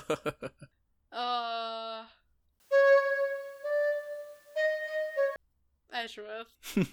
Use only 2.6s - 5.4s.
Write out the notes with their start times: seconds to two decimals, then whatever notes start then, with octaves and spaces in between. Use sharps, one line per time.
2.71 C#5
3.63 D5
4.55 D#5
4.87 D#5
5.16 C#5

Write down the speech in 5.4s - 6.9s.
Edgeworth